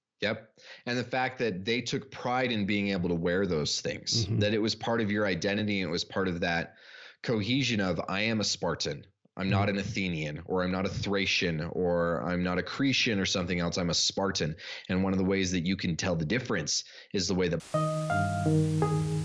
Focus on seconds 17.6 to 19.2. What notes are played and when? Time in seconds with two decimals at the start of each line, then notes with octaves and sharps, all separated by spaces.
17.74 D#3 D#5
18.10 G2 F5
18.46 D#3
18.81 D#2 G#4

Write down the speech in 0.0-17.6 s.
Yep. And the fact that they took pride in being able to wear those things, mm-hmm. that it was part of your identity, and it was part of that cohesion of I am a Spartan. I'm not an mm-hmm. Athenian or I'm not a Thracian or I'm not a Cretan or something else. I'm a Spartan. And one of the ways that you can tell the difference is the way that